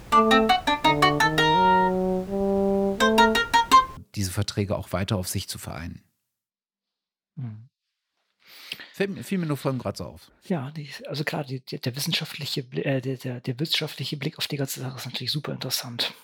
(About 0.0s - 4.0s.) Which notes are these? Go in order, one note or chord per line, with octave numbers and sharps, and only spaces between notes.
A3 D4
C4
F#4
D4
D3 D#4
F#4
D#3 A4
A#4
F#3
G3
A3 C5
A#4
A#4
A#4
C5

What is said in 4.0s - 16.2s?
diese Verträge auch weiter auf sich zu vereinen? Hm. Fiel, fiel, mir nur vorhin gerade so auf. Ja, die, also klar, die, der wissenschaftliche, äh, der, der, der wissenschaftliche Blick auf die ganze Sache ist natürlich super interessant.